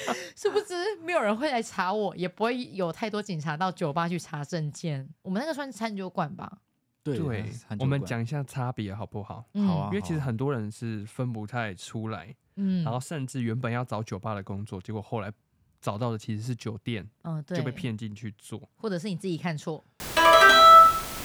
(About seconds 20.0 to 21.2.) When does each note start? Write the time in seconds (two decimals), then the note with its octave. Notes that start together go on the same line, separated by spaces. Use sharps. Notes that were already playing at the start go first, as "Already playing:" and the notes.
20.17 E4
20.25 D5
20.33 E5
20.41 G4
20.49 E5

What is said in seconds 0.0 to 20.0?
殊不知没有人会来查我，也不会有太多警察到酒吧去查证件。我们那个算餐酒馆吧。对，对我们讲一下差别好不好？嗯、好啊，因为其实很多人是分不太出来，嗯，然后甚至原本要找酒吧的工作，结果后来找到的其实是酒店，嗯，对，就被骗进去做，或者是你自己看错。